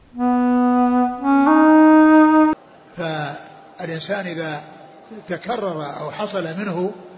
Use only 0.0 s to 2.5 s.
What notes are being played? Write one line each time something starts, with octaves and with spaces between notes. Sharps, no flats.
B3
C#4
D#4